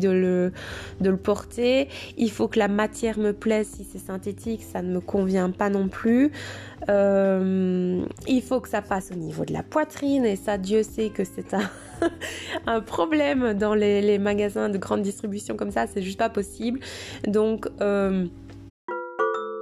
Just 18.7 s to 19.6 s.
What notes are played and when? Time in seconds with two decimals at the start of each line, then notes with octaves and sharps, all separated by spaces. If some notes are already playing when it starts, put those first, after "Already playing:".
18.88 F4 B4
19.19 F4 A4 C5 D6
19.34 E6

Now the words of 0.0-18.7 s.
de le, porter. Il faut que la matière me plaise, si c'est synthétique, ça ne me convient pas non plus. Euh, il faut que ça passe au niveau de la poitrine, et ça, Dieu sait que c'est un, problème dans les, les, magasins de grande distribution comme ça, c'est juste pas possible. Donc, euh,